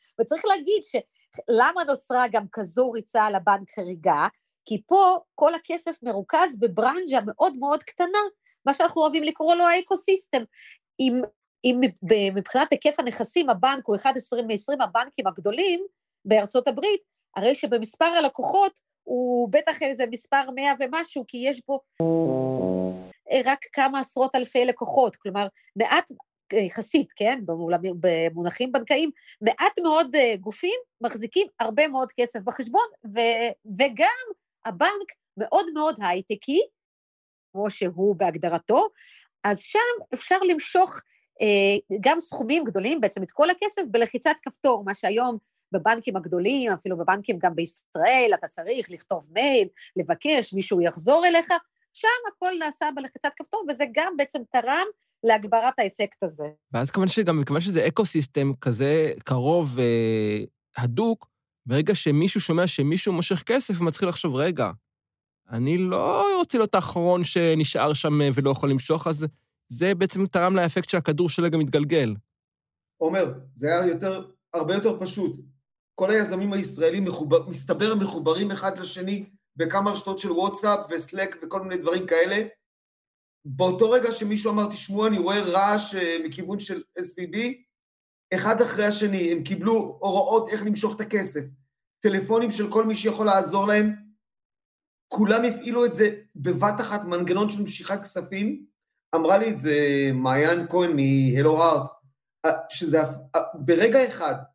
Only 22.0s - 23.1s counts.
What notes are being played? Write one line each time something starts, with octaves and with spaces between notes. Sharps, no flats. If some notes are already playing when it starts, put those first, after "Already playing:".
Already playing: E3
C3
F#2